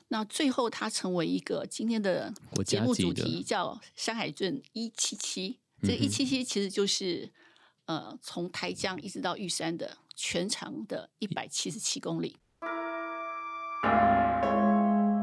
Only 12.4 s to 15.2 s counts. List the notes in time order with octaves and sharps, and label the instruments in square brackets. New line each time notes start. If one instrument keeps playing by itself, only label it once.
[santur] E4 A#4 [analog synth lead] D6
[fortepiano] G#1 D2 [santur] C4 F4 G4 [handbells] F5 G#5
[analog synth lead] G#3 [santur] E4 G5 [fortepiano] C#5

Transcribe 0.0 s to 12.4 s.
那最后，它成为一个今天的节目主题，叫“山海镇一七七”。这一七七其实就是呃，从台江一直到玉山的全长的一百七十七公里。